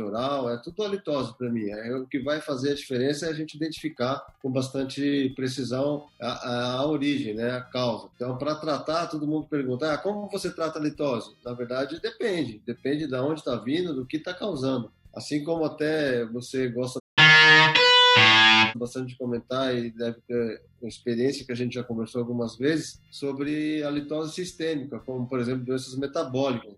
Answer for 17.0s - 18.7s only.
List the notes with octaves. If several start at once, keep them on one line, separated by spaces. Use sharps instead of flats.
D#3
B4
A2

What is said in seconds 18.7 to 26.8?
bastante de comentar e deve ter experiência que a gente já conversou algumas vezes sobre a litose sistêmica, como por exemplo doenças metabólicas,